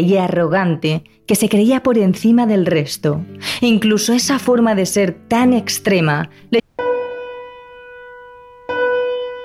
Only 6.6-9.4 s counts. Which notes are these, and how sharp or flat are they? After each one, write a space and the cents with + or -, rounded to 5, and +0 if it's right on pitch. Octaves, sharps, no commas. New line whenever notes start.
B4 -10
B4 +0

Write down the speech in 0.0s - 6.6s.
y arrogante que se creía por encima del resto. Incluso esa forma de ser tan extrema le